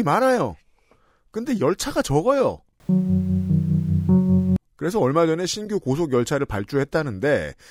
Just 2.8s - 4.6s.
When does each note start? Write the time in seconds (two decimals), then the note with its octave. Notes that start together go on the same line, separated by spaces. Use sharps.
2.89 D#3 F#3
3.09 F#2
3.30 F#2
3.50 D#3
3.69 D#3
3.89 F#2
4.09 C#3 F#3
4.29 F#2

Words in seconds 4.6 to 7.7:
그래서 얼마 전에 신규 고속 열차를 발주했다는데